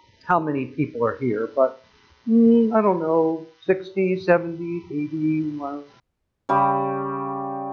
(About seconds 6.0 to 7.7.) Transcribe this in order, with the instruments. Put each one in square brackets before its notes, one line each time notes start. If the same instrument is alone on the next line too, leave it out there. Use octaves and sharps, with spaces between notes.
[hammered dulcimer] C#3 G3